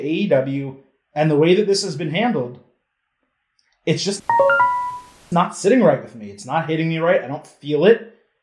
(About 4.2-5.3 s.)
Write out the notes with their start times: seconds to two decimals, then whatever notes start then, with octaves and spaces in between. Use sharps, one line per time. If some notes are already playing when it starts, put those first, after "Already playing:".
4.29 A#5
4.40 C#5
4.50 F6
4.60 B5